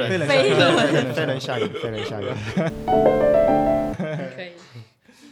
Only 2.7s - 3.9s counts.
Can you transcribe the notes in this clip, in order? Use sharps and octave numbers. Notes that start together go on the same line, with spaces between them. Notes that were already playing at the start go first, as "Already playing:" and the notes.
Already playing: D3 A3 D4
F#5
D3 A3 D4 E5
C5
D5
E5
D3 A3 D4 G5
E5